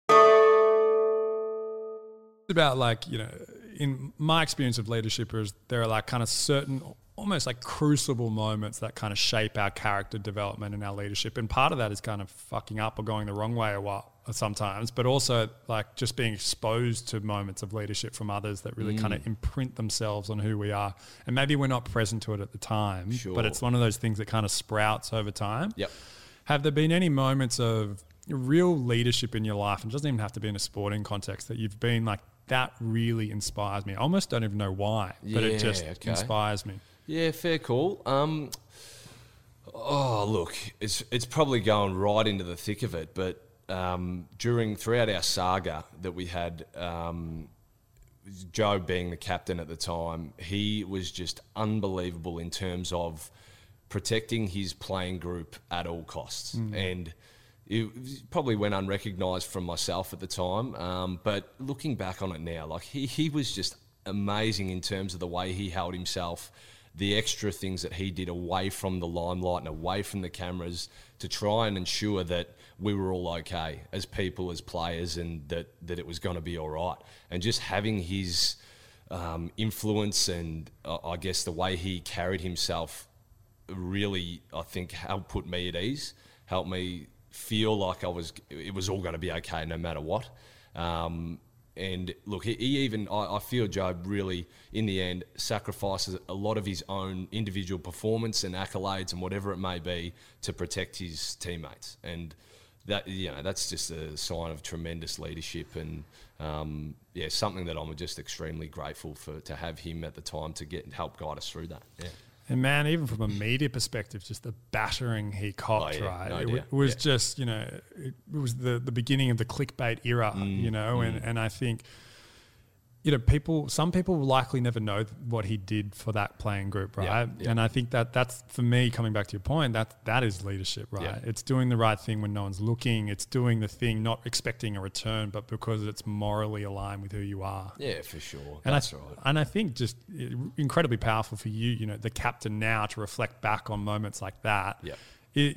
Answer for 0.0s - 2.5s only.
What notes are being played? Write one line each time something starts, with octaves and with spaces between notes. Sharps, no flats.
A3 D5 D#6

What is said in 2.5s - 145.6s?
about like you know, in my experience of leadership, is there are like kind of certain, almost like crucible moments that kind of shape our character development and our leadership, and part of that is kind of fucking up or going the wrong way a while sometimes, but also like just being exposed to moments of leadership from others that really Mm. kind of imprint themselves on who we are, and maybe we're not present to it at the time, Sure. but it's one of those things that kind of sprouts over time. Yep. Have there been any moments of real leadership in your life, and it doesn't even have to be in a sporting context, that you've been like, that really inspires me? I almost don't even know why, but it just okay. inspires me. Yeah, fair call. Um, oh, look, it's it's probably going right into the thick of it, but um, during throughout our saga that we had, um, Jobe being the captain at the time, he was just unbelievable in terms of protecting his playing group at all costs, and. It probably went unrecognised from myself at the time, um, but looking back on it now, like he, he was just amazing in terms of the way he held himself, the extra things that he did away from the limelight and away from the cameras to try and ensure that we were all okay as people, as players, and that, that it was going to be all right. And just having his um, influence and uh, I guess the way he carried himself really, I think, helped put me at ease, helped me feel like I was, it was all going to be okay no matter what. Um, and look, he, he even, I, I feel Job really, in the end, sacrifices a lot of his own individual performance and accolades and whatever it may be to protect his teammates. And that, you know, that's just a sign of tremendous leadership and, um, yeah, something that I'm just extremely grateful for to have him at the time to get help guide us through that. Yeah. And man, even from a media perspective, just the battering he copped, Oh, yeah, right? no it, w- was Yeah. just, you know, it, was the, the beginning of the clickbait era, Mm, you know, and, and I think, you know, people, some people will likely never know what he did for that playing group, right? yeah. And I think that that's, for me, coming back to your point, that, that is leadership, right? Yeah. It's doing the right thing when no one's looking. It's doing the thing, not expecting a return, but because it's morally aligned with who you are. Yeah, for sure. And That's I, right. And I think just uh, incredibly powerful for you, you know, the captain now to reflect back on moments like that Yeah. i-